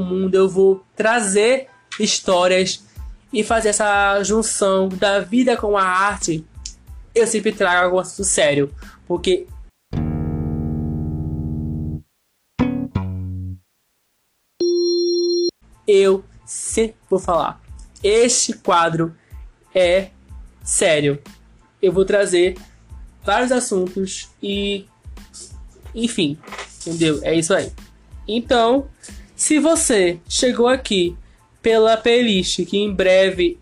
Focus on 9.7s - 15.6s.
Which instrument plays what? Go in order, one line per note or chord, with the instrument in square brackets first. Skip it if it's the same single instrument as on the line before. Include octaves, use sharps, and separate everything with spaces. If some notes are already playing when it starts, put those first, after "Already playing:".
[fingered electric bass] F#1 D#2
[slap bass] D#1 B3 C#4
F#2
[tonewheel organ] F4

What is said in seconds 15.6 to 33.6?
eu sempre vou falar. Este quadro é sério. Eu vou trazer vários assuntos e. Enfim, entendeu? É isso aí. Então, se você chegou aqui pela playlist que em breve